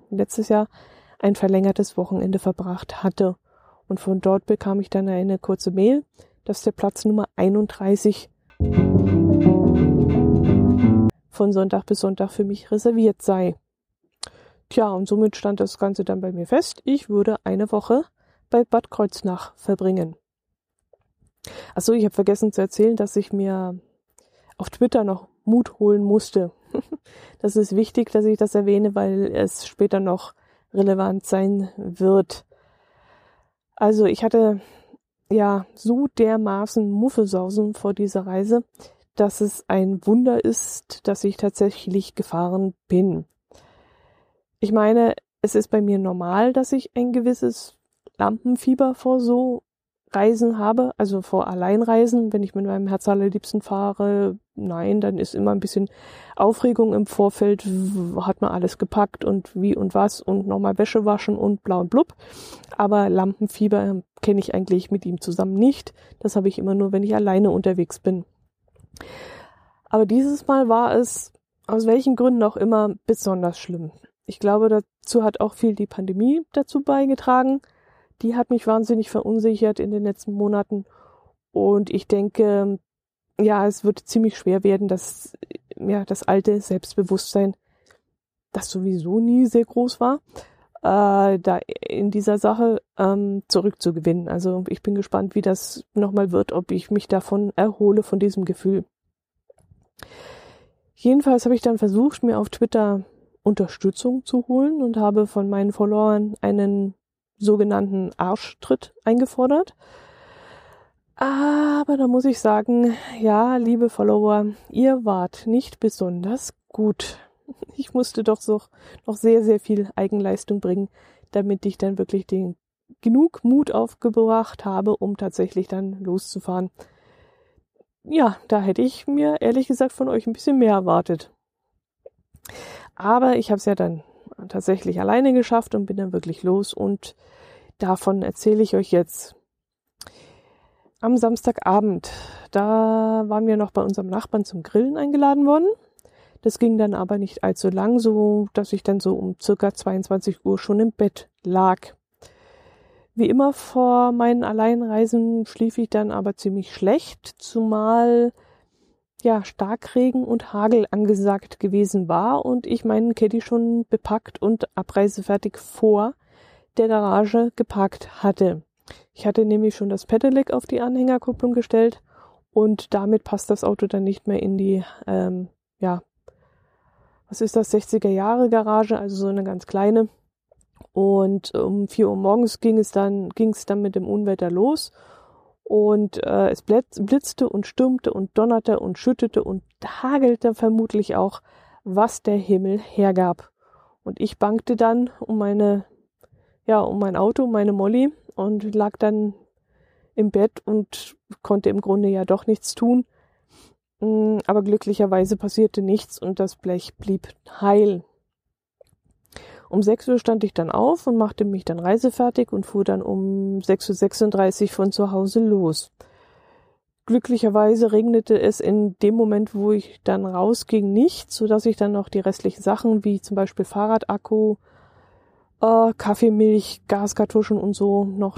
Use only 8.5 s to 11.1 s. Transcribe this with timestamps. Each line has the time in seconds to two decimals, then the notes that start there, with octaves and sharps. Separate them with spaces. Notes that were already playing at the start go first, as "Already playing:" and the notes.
8.60 F#1
8.77 F#2
8.95 G2
9.12 E3
9.29 D4
9.46 F#3
9.63 E2
9.80 D3
9.97 E1
10.15 E2
10.32 G1
10.48 G2
10.65 B3
10.83 A2